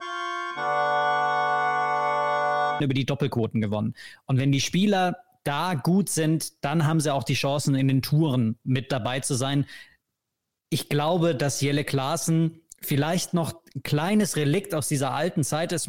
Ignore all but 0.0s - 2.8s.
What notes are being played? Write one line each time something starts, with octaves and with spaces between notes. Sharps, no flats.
F4 F5 C#6 G6
D3 B3 D4 F#5 C#6